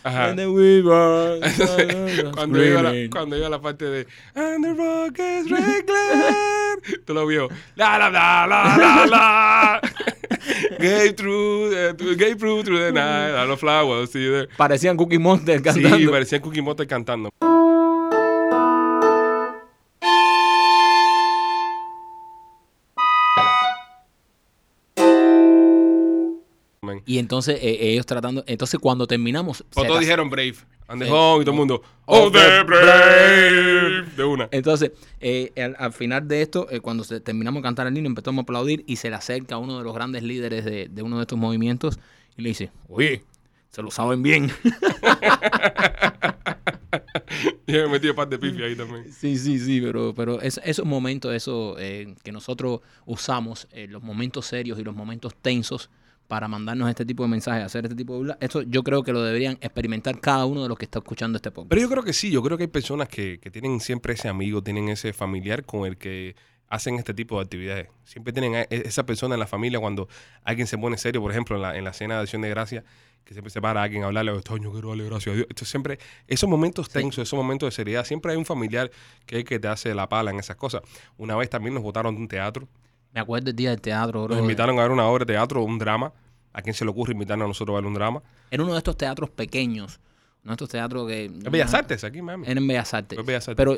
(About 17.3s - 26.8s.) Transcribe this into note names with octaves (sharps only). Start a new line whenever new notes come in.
E4
A4
B3
A4
F4 A5
B5 D#6
F#5
E4 F#4 G4 C5 D#5 A5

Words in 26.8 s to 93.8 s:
man. Y entonces eh, ellos tratando. Entonces cuando terminamos. O todos dijeron Brave. And the Sí. home y todo el mundo. Oh, Oh, the Brave. De una. Entonces, eh, al, al final de esto, eh, cuando se, terminamos de cantar el himno, empezamos a aplaudir y se le acerca uno de los grandes líderes de, de uno de estos movimientos y le dice, oye, se lo saben bien. Yo me metí de par de pifi ahí también. sí, sí, sí, pero, pero es- esos momentos, eso eh, que nosotros usamos, eh, los momentos serios y los momentos tensos para mandarnos este tipo de mensajes, hacer este tipo de... bla- Esto yo creo que lo deberían experimentar cada uno de los que está escuchando este podcast. Pero yo creo que sí, yo creo que hay personas que, que tienen siempre ese amigo, tienen ese familiar con el que hacen este tipo de actividades. Siempre tienen a- e- esa persona en la familia cuando alguien se pone serio, por ejemplo, en la, en la cena de acción de gracia, que siempre se para alguien a hablarle, Toño, quiero darle gracias a Dios. Entonces siempre, esos momentos tensos, esos momentos de seriedad, siempre hay un familiar que es el que te hace la pala en esas cosas. Una vez también nos botaron de un teatro, Me acuerdo el día del teatro, bro. nos invitaron a ver una obra de teatro, un drama. ¿A quién se le ocurre invitarnos a nosotros a ver un drama? Era uno de estos teatros pequeños. De estos teatros que... Es Bellas Artes, aquí, mami. Era en Bellas Artes. Fue Bellas Artes. Pero